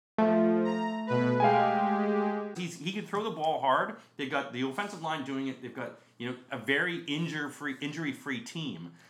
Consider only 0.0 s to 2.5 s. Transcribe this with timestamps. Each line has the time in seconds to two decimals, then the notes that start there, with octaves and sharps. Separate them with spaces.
0.18 F3 A3
0.64 A#5
1.07 B2 B4
1.40 G#3 G4 F5 G5 G#5